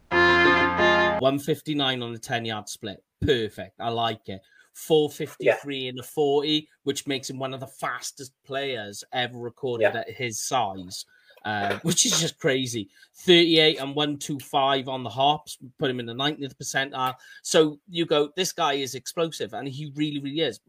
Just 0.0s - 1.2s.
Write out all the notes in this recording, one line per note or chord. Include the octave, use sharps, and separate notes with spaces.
F2 F4
F2
F3
F3
G#3 F4